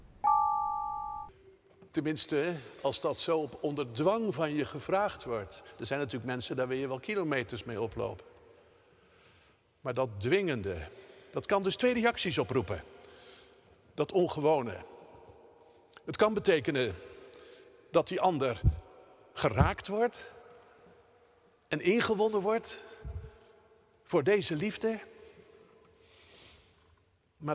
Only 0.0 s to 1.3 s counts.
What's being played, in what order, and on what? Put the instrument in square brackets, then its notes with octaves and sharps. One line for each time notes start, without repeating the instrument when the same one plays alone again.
[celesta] G#5 A5 D6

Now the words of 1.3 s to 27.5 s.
Tenminste, als dat zo op onder dwang van je gevraagd wordt. Er zijn natuurlijk mensen, daar wil je wel kilometers mee oplopen. Maar dat dwingende, dat kan dus twee reacties oproepen. Dat ongewone. Het kan betekenen dat die ander geraakt wordt en ingewonnen wordt voor deze liefde. Maar